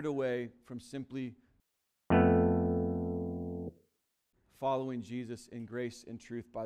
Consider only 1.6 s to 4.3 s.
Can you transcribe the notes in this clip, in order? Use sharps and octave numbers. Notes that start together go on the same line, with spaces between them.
F2 A3 B3